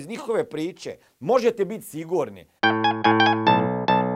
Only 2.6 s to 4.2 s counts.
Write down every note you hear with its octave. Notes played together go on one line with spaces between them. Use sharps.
A2 G5
G#5
A2 G#5
G5
G#5
B1 A5
B1 A5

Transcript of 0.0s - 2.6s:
iz njihove priče. Možete biti sigurni.